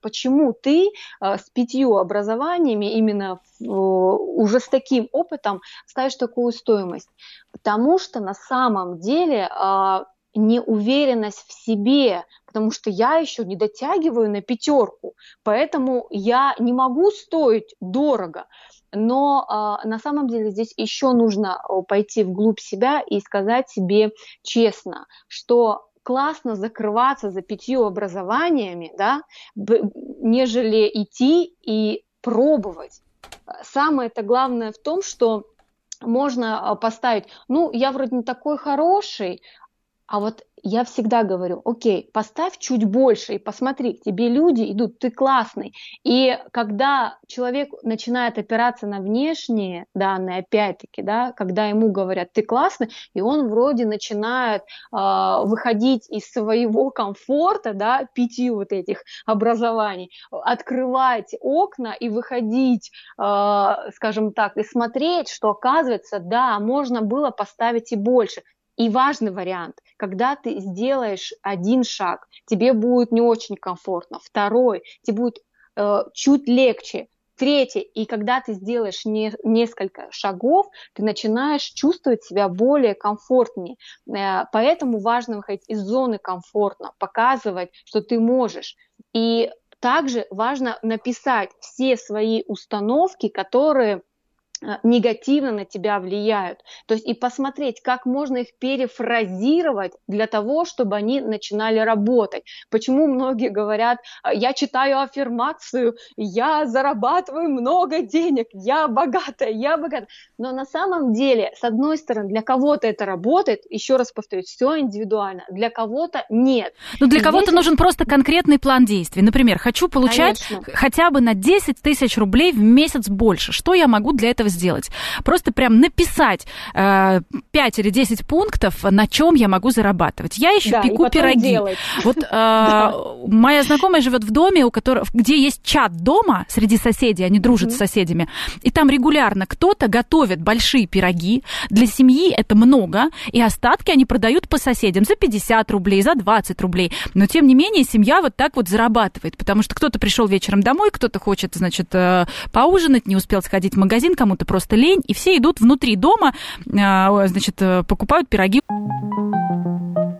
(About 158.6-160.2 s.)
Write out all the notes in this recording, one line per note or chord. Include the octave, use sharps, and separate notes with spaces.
G#3 G#5
C3 G#5
G#3
B5
G#3
F3 G5
F3
F3
F3
F3 D#5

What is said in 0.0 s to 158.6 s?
почему ты э, с пятью образованиями, именно э, уже с таким опытом, ставишь такую стоимость? Потому что на самом деле э, неуверенность в себе, потому что я еще не дотягиваю на пятерку, поэтому я не могу стоить дорого. Но э, на самом деле здесь еще нужно пойти вглубь себя и сказать себе честно, что классно закрываться за пятью образованиями, да, нежели идти и пробовать. Самое это главное в том, что можно поставить, ну, я вроде не такой хороший, а вот я всегда говорю, окей, поставь чуть больше и посмотри, к тебе люди идут, ты классный. И когда человек начинает опираться на внешние данные, опять-таки, да, когда ему говорят, ты классный, и он вроде начинает э, выходить из своего комфорта, да, пяти вот этих образований, открывать окна и выходить, э, скажем так, и смотреть, что оказывается, да, можно было поставить и больше. И важный вариант, когда ты сделаешь один шаг, тебе будет не очень комфортно, второй, тебе будет э, чуть легче, третий, и когда ты сделаешь не, несколько шагов, ты начинаешь чувствовать себя более комфортнее. Э, поэтому важно выходить из зоны комфортно, показывать, что ты можешь. И также важно написать все свои установки, которые негативно на тебя влияют. То есть и посмотреть, как можно их перефразировать для того, чтобы они начинали работать. Почему многие говорят, «А, я читаю аффирмацию, я зарабатываю много денег, я богатая, я богатая. Но на самом деле, с одной стороны, для кого-то это работает, еще раз повторюсь, все индивидуально, для кого-то нет. Ну для кого-то нужен просто конкретный план действий. Например, хочу получать Конечно. хотя бы на 10 тысяч рублей в месяц больше. Что я могу для этого сделать? Просто прям написать э, 5 или 10 пунктов, на чем я могу зарабатывать. Я еще да, пеку пироги. Делать. Вот э, моя знакомая живет в доме, у которого, где есть чат дома среди соседей, они дружат mm-hmm. с соседями, и там регулярно кто-то готовит большие пироги. Для семьи это много, и остатки они продают по соседям за 50 рублей, за 20 рублей. Но тем не менее семья вот так вот зарабатывает, потому что кто-то пришел вечером домой, кто-то хочет, значит, э, поужинать, не успел сходить в магазин, кому-то просто лень, и все идут внутри дома, а, значит, э, покупают пироги